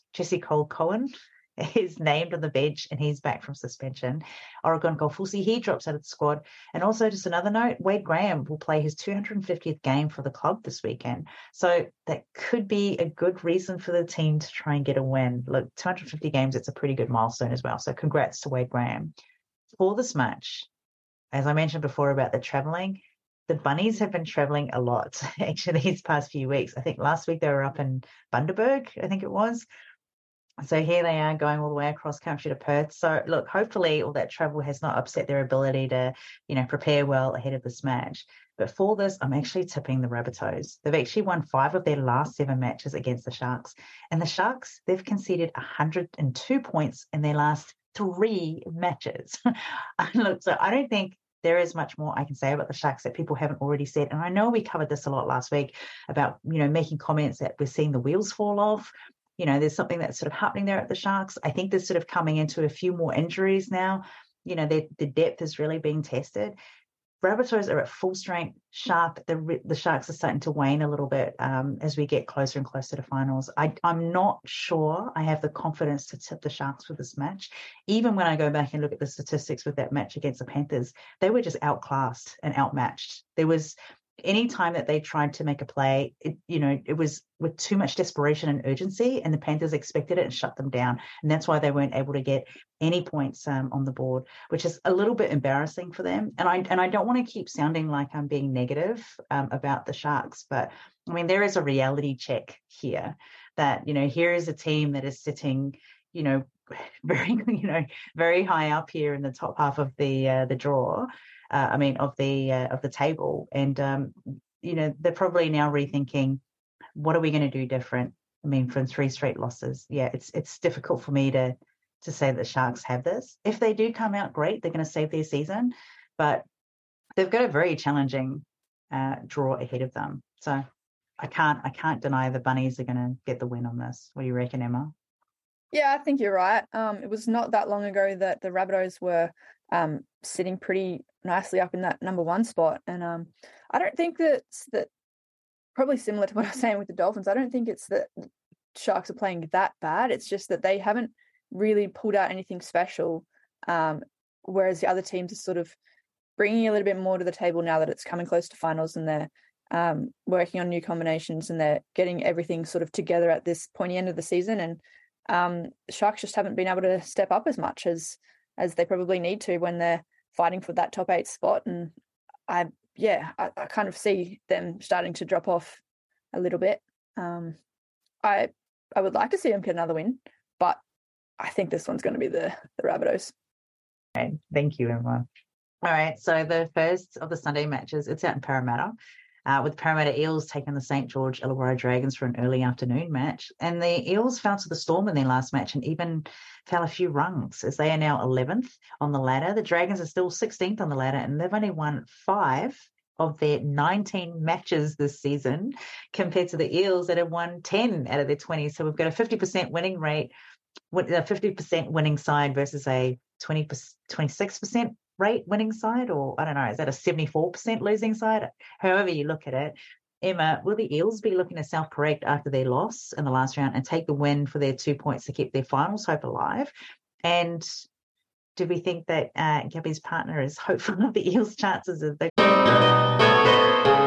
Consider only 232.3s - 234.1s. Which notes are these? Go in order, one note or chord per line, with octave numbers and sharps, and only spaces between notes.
G3 C4 D#4
B2 D#4
D#5
A3 B3 F#4 C#5
A4 B4 C5 D#5
C#3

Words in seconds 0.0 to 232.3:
Jesse Colquhoun is named on the bench and he's back from suspension. Oregon Kaufusi, he drops out of the squad. And also, just another note, Wade Graham will play his 250th game for the club this weekend. So that could be a good reason for the team to try and get a win. Look, 250 games, it's a pretty good milestone as well. So congrats to Wade Graham. For this match, as I mentioned before about the traveling, the bunnies have been traveling a lot actually these past few weeks. I think last week they were up in Bundaberg, I think it was. So here they are going all the way across country to Perth. So look, hopefully all that travel has not upset their ability to, you know, prepare well ahead of this match. But for this, I'm actually tipping the Rabbitohs. They've actually won five of their last seven matches against the Sharks. And the Sharks, they've conceded 102 points in their last three matches. look, so I don't think there is much more I can say about the Sharks that people haven't already said. And I know we covered this a lot last week about, you know, making comments that we're seeing the wheels fall off you know, there's something that's sort of happening there at the Sharks. I think they're sort of coming into a few more injuries now. You know, the depth is really being tested. Rabbitohs are at full strength. sharp. the the Sharks are starting to wane a little bit um, as we get closer and closer to finals. I, I'm not sure I have the confidence to tip the Sharks for this match. Even when I go back and look at the statistics with that match against the Panthers, they were just outclassed and outmatched. There was any time that they tried to make a play, it, you know, it was with too much desperation and urgency, and the Panthers expected it and shut them down, and that's why they weren't able to get any points um, on the board, which is a little bit embarrassing for them. And I and I don't want to keep sounding like I'm being negative um, about the Sharks, but I mean there is a reality check here that you know here is a team that is sitting, you know, very you know very high up here in the top half of the uh, the draw uh, I mean, of the uh, of the table, and um, you know they're probably now rethinking what are we going to do different. I mean, from three straight losses, yeah, it's it's difficult for me to to say that Sharks have this. If they do come out great, they're going to save their season, but they've got a very challenging uh, draw ahead of them. So I can't I can't deny the bunnies are going to get the win on this. What do you reckon, Emma? Yeah, I think you're right. Um, it was not that long ago that the Rabbitohs were um, sitting pretty nicely up in that number one spot. And um, I don't think that's that probably similar to what I was saying with the Dolphins. I don't think it's that Sharks are playing that bad. It's just that they haven't really pulled out anything special. Um, whereas the other teams are sort of bringing a little bit more to the table now that it's coming close to finals and they're um, working on new combinations and they're getting everything sort of together at this pointy end of the season. And um, Sharks just haven't been able to step up as much as as they probably need to when they're fighting for that top eight spot. And I, yeah, I, I kind of see them starting to drop off a little bit. Um, I, I would like to see them get another win, but I think this one's going to be the the Rabbitohs. Okay, thank you, Emma. All right, so the first of the Sunday matches, it's out in Parramatta uh, with Parramatta Eels taking the St. George Illawarra Dragons for an early afternoon match. And the Eels fell to the storm in their last match and even fell a few rungs as they are now 11th on the ladder. The Dragons are still 16th on the ladder and they've only won five of their 19 matches this season compared to the Eels that have won 10 out of their 20. So we've got a 50% winning rate, a 50% winning side versus a 20, 26% rate winning side, or I don't know, is that a 74% losing side? However you look at it. Emma, will the Eels be looking to self correct after their loss in the last round and take the win for their two points to keep their finals hope alive? And do we think that uh, Gabby's partner is hopeful of the Eels' chances if they've